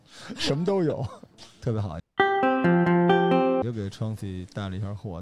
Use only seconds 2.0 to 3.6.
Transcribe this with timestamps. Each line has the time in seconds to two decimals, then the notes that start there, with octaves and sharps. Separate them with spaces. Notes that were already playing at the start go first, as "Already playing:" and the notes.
2.20 G4
2.43 C4
2.64 F3
2.86 F3
3.10 G4
3.31 C4